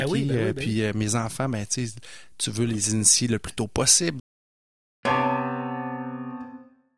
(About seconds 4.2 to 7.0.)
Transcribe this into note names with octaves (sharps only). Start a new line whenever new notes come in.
C3 B3 C4 C#5 A5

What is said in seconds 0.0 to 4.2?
Ben oui, ben oui, euh, ben puis euh, mes enfants, ben tu sais, tu veux les initier le plus tôt possible.